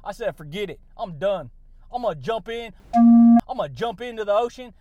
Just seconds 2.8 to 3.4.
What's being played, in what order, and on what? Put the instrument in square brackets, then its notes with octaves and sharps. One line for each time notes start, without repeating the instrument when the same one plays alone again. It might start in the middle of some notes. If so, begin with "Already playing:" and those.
[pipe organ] A#3